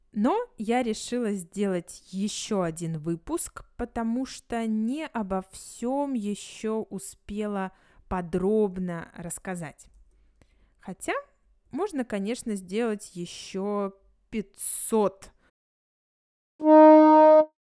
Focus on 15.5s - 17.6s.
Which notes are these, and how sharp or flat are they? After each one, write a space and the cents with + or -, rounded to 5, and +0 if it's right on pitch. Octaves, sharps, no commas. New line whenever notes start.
D#4 -10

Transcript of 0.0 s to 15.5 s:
Но я решила сделать еще один выпуск, потому что не обо всем еще успела подробно рассказать. Хотя можно, конечно, сделать еще 500